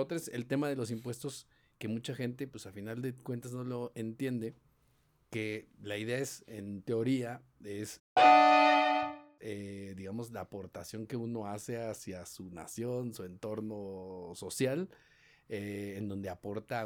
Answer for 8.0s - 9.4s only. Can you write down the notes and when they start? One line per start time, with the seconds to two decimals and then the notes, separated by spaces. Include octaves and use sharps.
8.17 D4 D#5 F#5